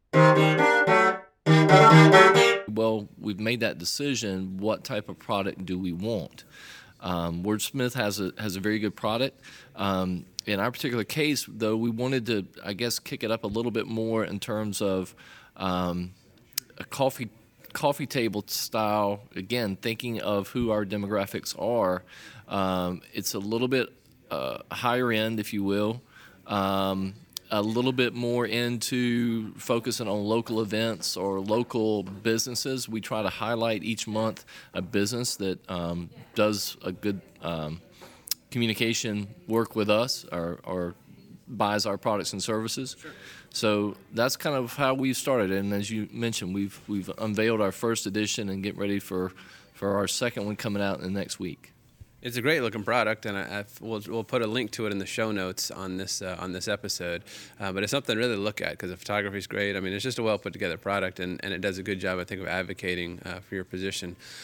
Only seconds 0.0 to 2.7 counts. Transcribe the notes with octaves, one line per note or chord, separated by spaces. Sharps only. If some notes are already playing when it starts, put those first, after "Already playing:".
C3 D#3
D#3 G3
A#3 D4
F#3 A3
D#3 G3
D3 F#3
A3
D#3 G3
F#3 A3
G3 A#3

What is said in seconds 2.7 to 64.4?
Well, we've made that decision. What type of product do we want? Um, WordSouth has a has a very good product. Um, in our particular case, though, we wanted to, I guess, kick it up a little bit more in terms of um, a coffee coffee table style. Again, thinking of who our demographics are, um, it's a little bit uh, higher end, if you will. Um, a little bit more into focusing on local events or local businesses. We try to highlight each month a business that um, does a good um, communication work with us or, or, buys our products and services. Sure. So that's kind of how we started. And as you mentioned, we've we've unveiled our first edition and get ready for for our second one coming out in the next week. It's a great looking product, and I, we'll, we'll put a link to it in the show notes on this uh, on this episode. Uh, but it's something to really look at because the photography is great. I mean, it's just a well put together product, and, and it does a good job, I think, of advocating uh, for your position.